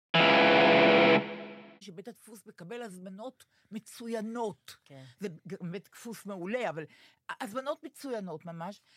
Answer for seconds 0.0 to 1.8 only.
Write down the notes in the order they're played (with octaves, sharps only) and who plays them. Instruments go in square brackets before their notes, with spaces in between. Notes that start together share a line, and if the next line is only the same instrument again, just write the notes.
[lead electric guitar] C#2 E3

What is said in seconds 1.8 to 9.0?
שבית הדפוס מקבל הזמנות מצוינות. כן. זה גם בית דפוס מעולה, אבל הזמנות מצוינות ממש,